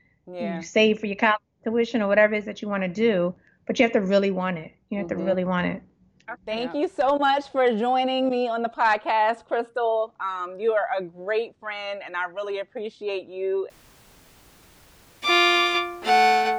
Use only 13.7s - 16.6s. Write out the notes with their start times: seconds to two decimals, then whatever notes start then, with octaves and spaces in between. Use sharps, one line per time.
15.23 F4 D6
16.02 A3 F#5